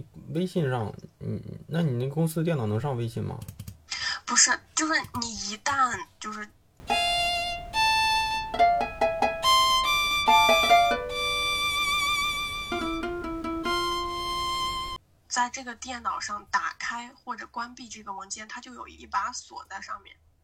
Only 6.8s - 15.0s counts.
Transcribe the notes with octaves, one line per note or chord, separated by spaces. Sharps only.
E5 F5 G#5
A5
E5
D5 F5
E5 G#5
E5 G#5
E5 G#5
C6
D6
F5 A5 D6
E5 G#5
E5
D5 F5
B4 D5
D6
F4
E4
F4
E4
E4
F4 C6
C6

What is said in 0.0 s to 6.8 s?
微信上，嗯那你那公司电脑能上微信吗？不是，就是你一旦就是